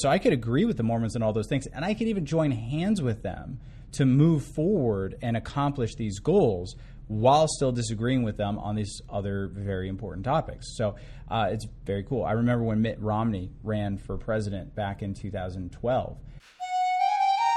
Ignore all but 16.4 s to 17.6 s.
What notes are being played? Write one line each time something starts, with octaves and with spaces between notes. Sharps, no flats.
F#5
G5
G#5
G5
A#5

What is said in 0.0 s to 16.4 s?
So I could agree with the Mormons and all those things, and I could even join hands with them to move forward and accomplish these goals while still disagreeing with them on these other very important topics. So uh, it's very cool. I remember when Mitt Romney ran for president back in 2012.